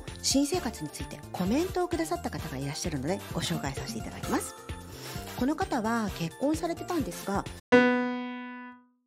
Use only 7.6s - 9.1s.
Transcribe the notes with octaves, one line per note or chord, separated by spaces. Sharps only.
B3